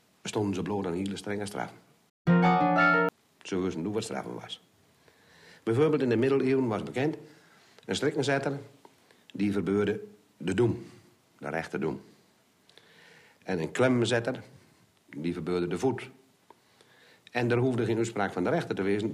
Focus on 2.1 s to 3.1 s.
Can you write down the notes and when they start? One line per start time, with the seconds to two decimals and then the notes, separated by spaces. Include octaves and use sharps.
2.27 F3 C4 A#4
2.42 C#5 F#5 G#5 A5 D6 D#6
2.60 D4
2.76 E5 E6 F6 A6 C#7
2.93 A#4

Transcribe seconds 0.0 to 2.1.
stonden ze bloot aan hele strenge straffen.